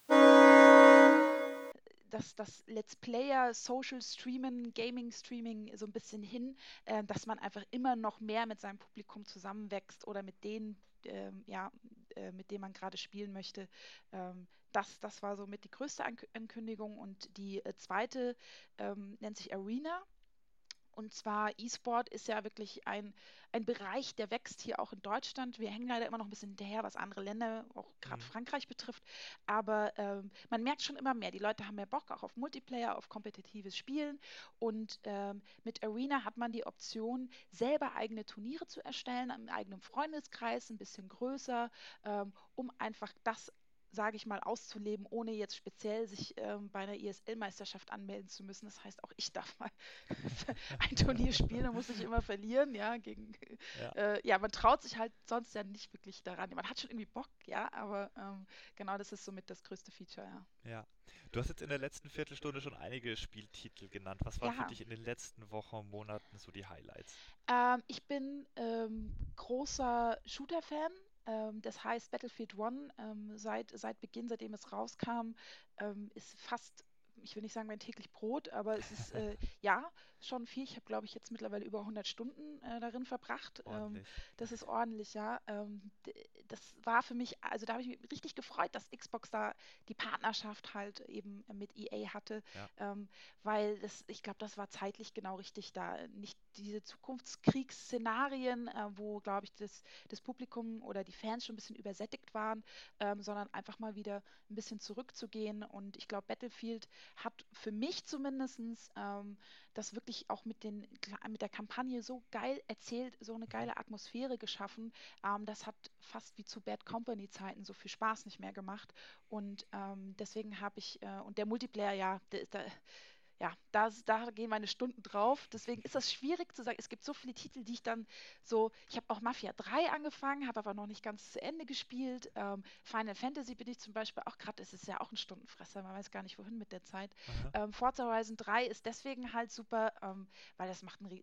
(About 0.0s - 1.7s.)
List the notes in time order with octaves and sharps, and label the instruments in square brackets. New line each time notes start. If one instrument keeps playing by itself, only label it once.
[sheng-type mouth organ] C#4 D#4 B4